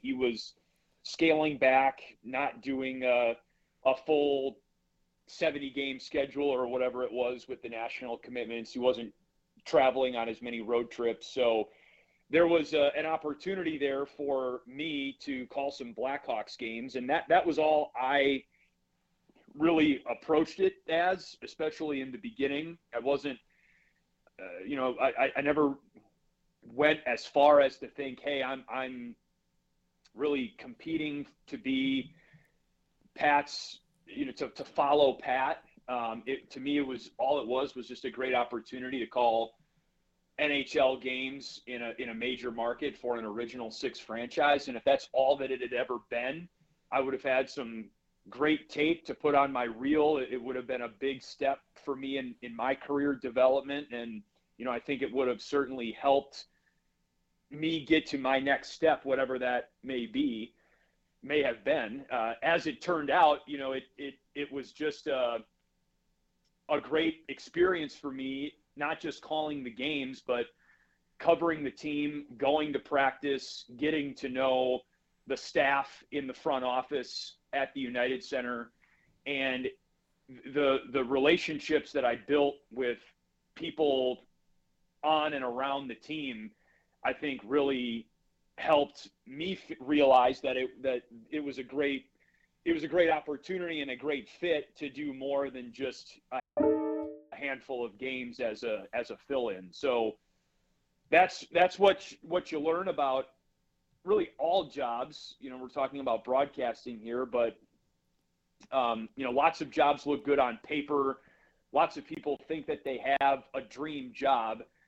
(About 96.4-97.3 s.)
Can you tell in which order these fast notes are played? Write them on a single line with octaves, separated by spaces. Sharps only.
D5 D#4 A4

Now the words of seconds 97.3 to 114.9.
handful of games as a as a fill-in. So that's that's what what you learn about really all jobs. You know, we're talking about broadcasting here, but um, you know, lots of jobs look good on paper. Lots of people think that they have a dream job,